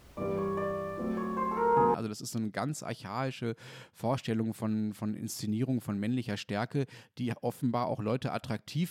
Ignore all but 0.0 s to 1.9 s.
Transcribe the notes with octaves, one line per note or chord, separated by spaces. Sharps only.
G2 E3 G3 D5
C#5
D5
F#3 A3 C4 F4
C#5
C5
A4
A#4
D3 F#3 B3 G#4